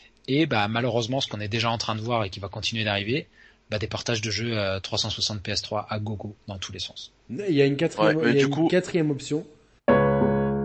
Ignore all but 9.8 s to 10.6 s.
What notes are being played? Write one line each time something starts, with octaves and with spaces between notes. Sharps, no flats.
C#2 B4 C#5
C#2